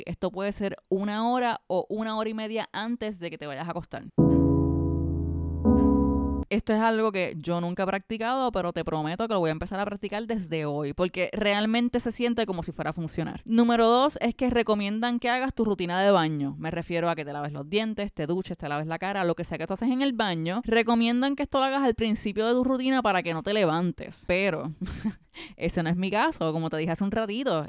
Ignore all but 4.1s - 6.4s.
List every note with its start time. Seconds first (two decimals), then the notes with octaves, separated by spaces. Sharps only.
4.18 E1 E2 C#3 E3 B3
5.65 C#2 C#3 G#3 B3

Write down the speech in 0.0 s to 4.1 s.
Esto puede ser una hora o una hora y media antes de que te vayas a acostar.